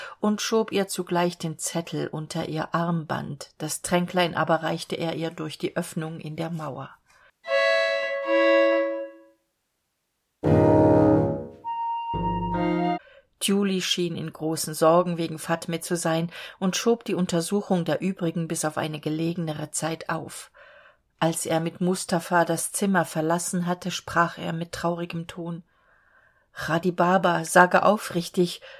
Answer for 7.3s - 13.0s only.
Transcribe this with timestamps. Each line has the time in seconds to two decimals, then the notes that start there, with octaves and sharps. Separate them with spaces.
7.47 C#5 E5
8.24 E4 C#5
10.44 C#2 G2 A#2 D#3 D#4
11.64 A#5
12.14 G#1 F3
12.54 F3 D#4 F5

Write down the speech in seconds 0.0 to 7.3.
und schob ihr zugleich den zettel unter ihr armband. Das tränklein aber reichte er ihr durch die öffnung in der mauer.